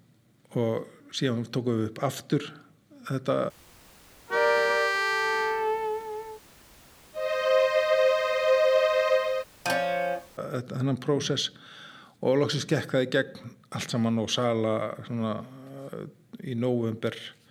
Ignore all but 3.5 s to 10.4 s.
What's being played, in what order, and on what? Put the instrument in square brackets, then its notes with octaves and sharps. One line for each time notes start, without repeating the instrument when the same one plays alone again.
[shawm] G4 [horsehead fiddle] A#4 D5
[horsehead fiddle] A4
[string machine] C5 D#5
[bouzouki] F3 C#4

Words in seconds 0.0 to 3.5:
og síðan tókum við upp aftur þetta,